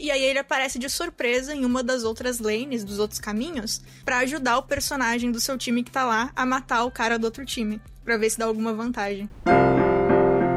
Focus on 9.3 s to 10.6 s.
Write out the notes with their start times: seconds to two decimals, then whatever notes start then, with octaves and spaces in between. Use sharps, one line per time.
9.46 C2 C3 F3 F5
9.77 C2 C3 F3
10.09 C2 C3 F3
10.40 C3 F3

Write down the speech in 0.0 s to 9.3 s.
E aí ele aparece de surpresa em uma das outras lanes, dos outros caminhos para ajudar o personagem do seu time que tá lá a matar o cara do outro time para ver se dá alguma vantagem.